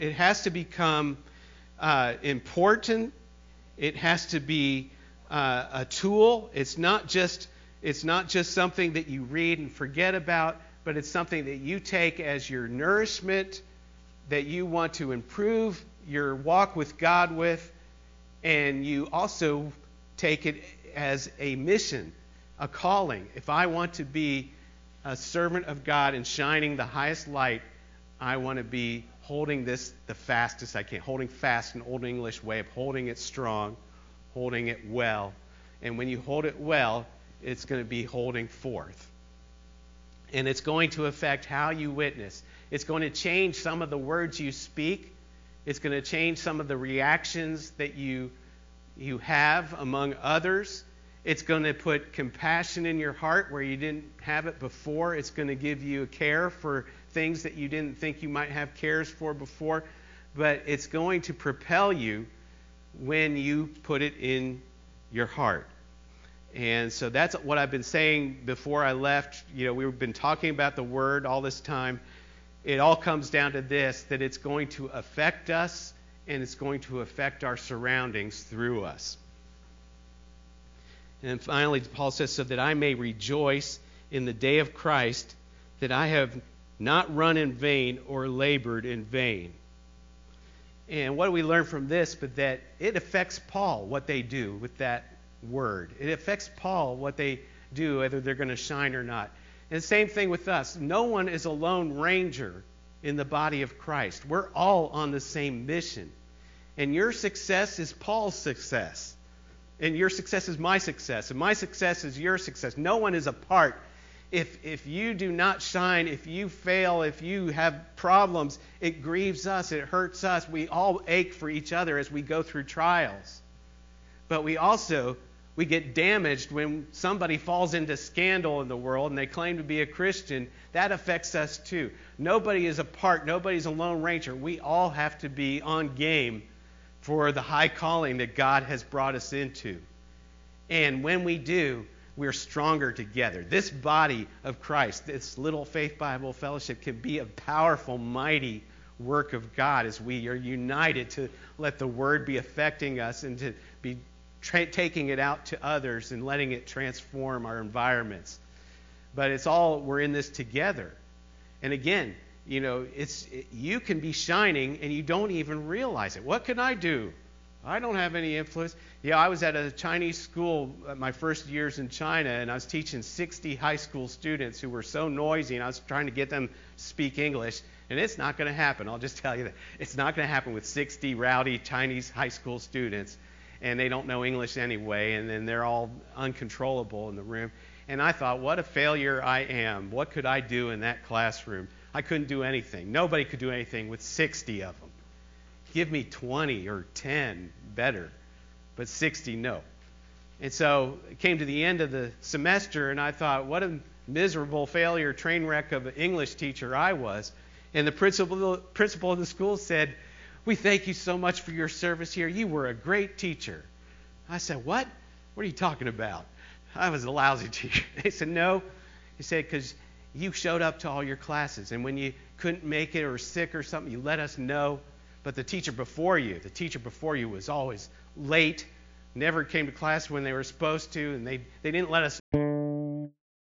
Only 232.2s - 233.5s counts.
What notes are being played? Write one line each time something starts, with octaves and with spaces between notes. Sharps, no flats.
D3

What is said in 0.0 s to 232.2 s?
It has to become uh, important. It has to be uh, a tool. It's not just it's not just something that you read and forget about, but it's something that you take as your nourishment that you want to improve your walk with God with, and you also take it as a mission a calling. If I want to be a servant of God and shining the highest light, I want to be holding this the fastest I can. Holding fast, an old English way of holding it strong, holding it well. And when you hold it well, it's going to be holding forth. And it's going to affect how you witness. It's going to change some of the words you speak. It's going to change some of the reactions that you, you have among others. It's going to put compassion in your heart where you didn't have it before. It's going to give you a care for things that you didn't think you might have cares for before. But it's going to propel you when you put it in your heart. And so that's what I've been saying before I left. You know, we've been talking about the word all this time. It all comes down to this that it's going to affect us and it's going to affect our surroundings through us. And finally, Paul says, so that I may rejoice in the day of Christ, that I have not run in vain or labored in vain. And what do we learn from this? But that it affects Paul what they do with that word. It affects Paul what they do, whether they're going to shine or not. And the same thing with us. No one is a lone ranger in the body of Christ. We're all on the same mission. And your success is Paul's success. And your success is my success. And my success is your success. No one is apart. If, if you do not shine, if you fail, if you have problems, it grieves us, it hurts us. We all ache for each other as we go through trials. But we also we get damaged when somebody falls into scandal in the world and they claim to be a Christian. That affects us too. Nobody is apart. Nobody's a lone ranger. We all have to be on game for the high calling that God has brought us into. And when we do, we're stronger together. This body of Christ, this little Faith Bible Fellowship, can be a powerful, mighty work of God as we are united to let the Word be affecting us and to be tra- taking it out to others and letting it transform our environments. But it's all, we're in this together. And again, you know, it's it, you can be shining and you don't even realize it. What can I do? I don't have any influence. Yeah, I was at a Chinese school uh, my first years in China, and I was teaching 60 high school students who were so noisy, and I was trying to get them speak English. And it's not going to happen. I'll just tell you that it's not going to happen with 60 rowdy Chinese high school students, and they don't know English anyway, and then they're all uncontrollable in the room. And I thought, what a failure I am. What could I do in that classroom? I couldn't do anything. Nobody could do anything with 60 of them. Give me 20 or 10 better, but 60 no. And so it came to the end of the semester, and I thought, what a miserable failure, train wreck of an English teacher I was. And the principal, principal of the school said, We thank you so much for your service here. You were a great teacher. I said, What? What are you talking about? I was a lousy teacher. They said, No. He said, Because you showed up to all your classes. And when you couldn't make it or sick or something, you let us know. But the teacher before you, the teacher before you was always late, never came to class when they were supposed to, and they, they didn't let us